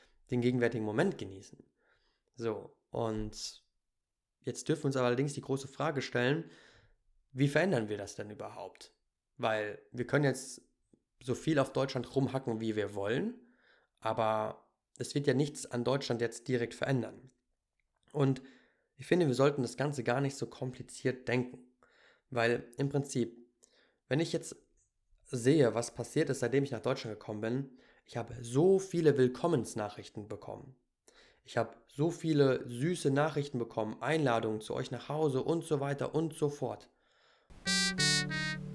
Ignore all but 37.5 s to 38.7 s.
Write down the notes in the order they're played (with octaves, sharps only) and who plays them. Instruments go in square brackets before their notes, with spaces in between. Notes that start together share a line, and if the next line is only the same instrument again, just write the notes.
[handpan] F#3 [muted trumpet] G4
[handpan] D3 [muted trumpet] F#4
[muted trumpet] D#4